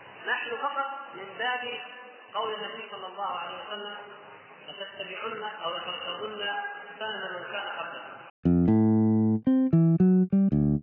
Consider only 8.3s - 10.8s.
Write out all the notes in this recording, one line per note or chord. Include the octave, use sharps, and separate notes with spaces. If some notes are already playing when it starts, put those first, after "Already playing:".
F2
A2
C4
E3
F#3
G3
D2